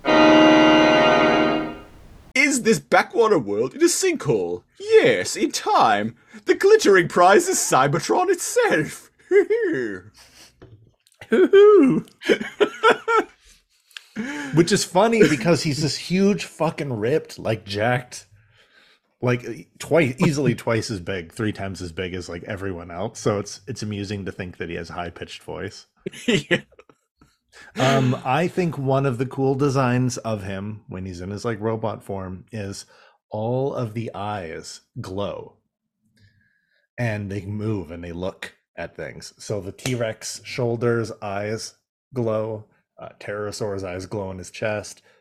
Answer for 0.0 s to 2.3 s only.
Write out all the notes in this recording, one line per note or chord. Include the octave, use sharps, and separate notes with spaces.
D#2 C#3 F3 B3 D#4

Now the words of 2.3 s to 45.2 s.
is this backwater world in a sinkhole. Yes, in time, the glittering prize is Cybertron itself. Which is funny because he's this huge fucking ripped, like jacked, like twice easily twice as big, three times as big as like everyone else. So it's it's amusing to think that he has a high pitched voice. Yeah. Um, I think one of the cool designs of him when he's in his like robot form is all of the eyes glow and they move and they look at things. So the T Rex shoulders, eyes glow, uh, Terrorsaur's eyes glow in his chest,